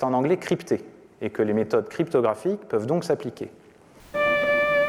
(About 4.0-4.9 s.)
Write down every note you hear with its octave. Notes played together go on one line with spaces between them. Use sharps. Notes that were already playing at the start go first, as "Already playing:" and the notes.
D5
D5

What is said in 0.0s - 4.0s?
en anglais crypté, et que les méthodes cryptographiques peuvent donc s'appliquer.